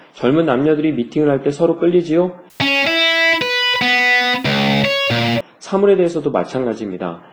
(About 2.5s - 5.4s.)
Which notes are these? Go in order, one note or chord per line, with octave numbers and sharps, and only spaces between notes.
C#4
E4
B4
B3
C#2
C#5
A#2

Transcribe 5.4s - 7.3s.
사물에 대해서도 마찬가지입니다.